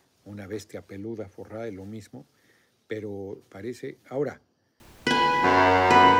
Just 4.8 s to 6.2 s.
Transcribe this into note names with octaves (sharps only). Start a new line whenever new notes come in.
B4 G#5
F#2
B4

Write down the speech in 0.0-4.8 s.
una bestia peluda, forrada de lo mismo, pero parece. Ahora,